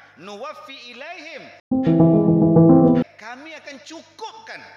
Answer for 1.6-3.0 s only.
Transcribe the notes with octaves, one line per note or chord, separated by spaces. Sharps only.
C4
E3
E3
G#3
E3
E3
E3
C4
B3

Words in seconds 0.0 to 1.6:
Nuwaffi ilaihim